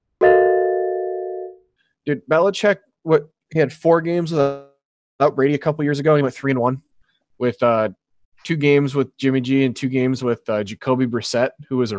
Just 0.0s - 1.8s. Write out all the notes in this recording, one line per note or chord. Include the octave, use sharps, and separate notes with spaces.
F#4 A4 A#4 D#5 F5 A6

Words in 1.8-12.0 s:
dude, Belichick, what he had four games without Brady a couple years ago. He went three and one with uh, two games with Jimmy G and two games with uh, Jacoby Brissett, who was a